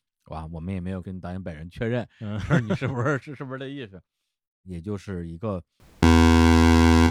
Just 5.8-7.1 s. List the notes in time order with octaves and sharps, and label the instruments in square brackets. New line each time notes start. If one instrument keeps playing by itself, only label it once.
[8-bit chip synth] E2